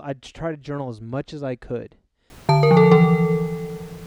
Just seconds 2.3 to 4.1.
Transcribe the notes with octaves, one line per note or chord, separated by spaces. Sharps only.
D3 A5
A#4
F3
A4
E3 A4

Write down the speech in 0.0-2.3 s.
I tried to journal as much as I could.